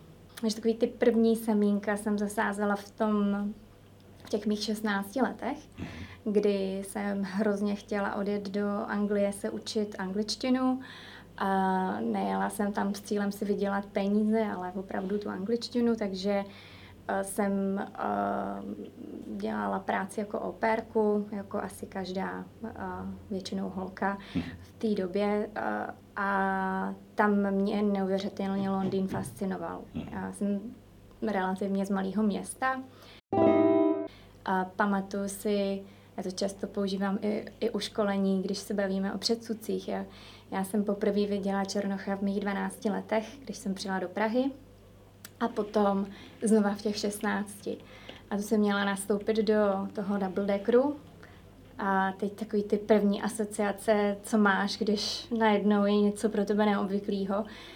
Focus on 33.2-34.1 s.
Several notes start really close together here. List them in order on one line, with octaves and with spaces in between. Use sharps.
G4 E4 E5 D#4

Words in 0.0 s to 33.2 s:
Že takový ty první semínka jsem zasázela v tom, v těch mých 16 letech, kdy jsem hrozně chtěla odjet do Anglie se učit angličtinu a nejela jsem tam s cílem si vydělat peníze, ale opravdu tu angličtinu, takže Eh, jsem eh, dělala práci jako operku, jako asi každá eh, většinou holka v té době a tam mě neuvěřitelně Londýn fascinoval. Já jsem relativně z malého města